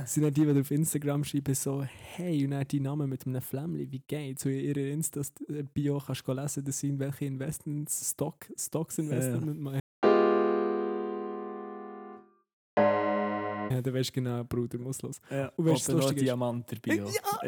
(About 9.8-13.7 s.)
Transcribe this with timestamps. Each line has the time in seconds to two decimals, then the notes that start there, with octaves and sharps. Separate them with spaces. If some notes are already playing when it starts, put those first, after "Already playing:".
10.03 G#3 B3 F4 G4
12.77 G#2 D5 A5